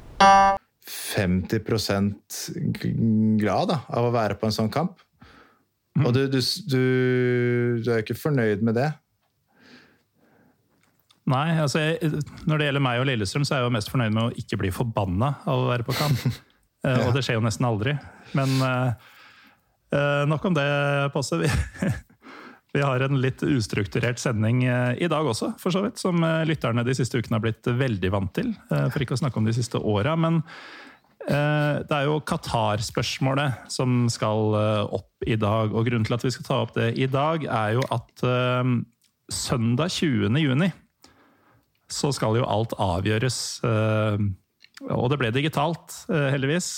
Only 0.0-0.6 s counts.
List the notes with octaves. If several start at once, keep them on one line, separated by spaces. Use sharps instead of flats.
G3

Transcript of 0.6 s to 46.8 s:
50% glad da, av å være på en sånn kamp. Mm. Og du, du, du, du er ikke fornøyd med det. Nei, altså jeg, når det gjelder meg og Lillestrøm, så er jeg jo mest fornøyd med å ikke bli forbanna av å være på kamp. ja. Og det skjer jo nesten aldri. Men uh, nok om det, Posse. Vi, vi, har en litt ustrukturert sending i dag også, for så vidt. Som lytterne de siste ukene har blitt veldig vant til. For ikke å snakke om de siste åra. Men uh, det er jo Qatar-spørsmålet som skal opp i dag. Og grunnen til at vi skal ta opp det i dag, er jo at uh, søndag 20. juni så skal jo alt avgjøres. Eh, og det ble digitalt, eh, heldigvis.